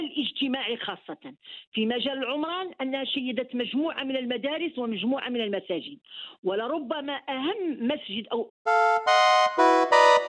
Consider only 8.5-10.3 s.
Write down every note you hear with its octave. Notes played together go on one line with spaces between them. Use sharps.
A4 F5
D#5 F#5 C6
E4 F#4 B4
B4 D5 D#5 A#5 B5